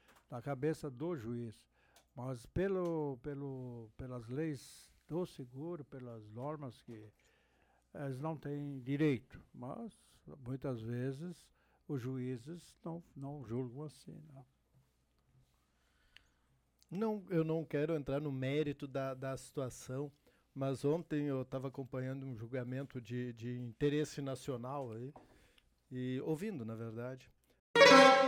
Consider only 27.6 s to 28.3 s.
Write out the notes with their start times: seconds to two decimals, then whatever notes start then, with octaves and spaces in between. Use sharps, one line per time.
27.75 A#4
27.80 C#5
27.85 B4
27.90 C4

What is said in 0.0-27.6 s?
da cabeça do juiz. Mas pelo, pelo, pelas leis do seguro, pelas normas que eles não têm direito, mas muitas vezes os juízes não, não julgam assim. Não. Não, eu não quero entrar no mérito da, da situação, mas ontem eu estava acompanhando um julgamento de, de interesse nacional aí, e ouvindo, na verdade,